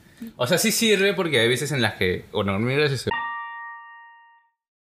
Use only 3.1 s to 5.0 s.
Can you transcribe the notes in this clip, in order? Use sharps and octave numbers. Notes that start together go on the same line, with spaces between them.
A#5 D6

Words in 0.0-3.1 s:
O sea, sí sirve porque hay veces en las que, bueno, a mí gracias a